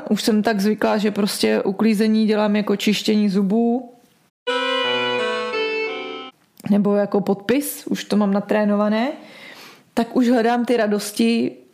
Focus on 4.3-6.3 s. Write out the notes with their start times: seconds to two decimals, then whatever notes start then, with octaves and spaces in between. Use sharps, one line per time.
4.48 C4 B4
4.82 B2
5.18 A3
5.52 G2 A4
5.86 C4 F#4